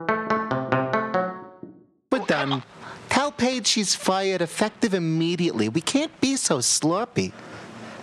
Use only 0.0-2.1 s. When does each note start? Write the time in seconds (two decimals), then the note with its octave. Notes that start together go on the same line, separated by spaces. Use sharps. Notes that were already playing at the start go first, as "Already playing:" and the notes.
Already playing: E3
0.09 A3
0.30 A3
0.51 C3
0.72 C3
0.93 A3
1.14 F#3